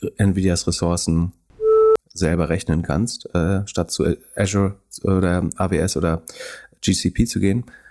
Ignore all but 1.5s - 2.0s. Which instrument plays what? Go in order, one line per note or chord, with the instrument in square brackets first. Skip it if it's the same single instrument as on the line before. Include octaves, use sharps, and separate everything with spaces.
[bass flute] A4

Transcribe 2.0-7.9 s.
selber rechnen kannst, äh, statt zu Azure oder AWS oder GCP zu gehen.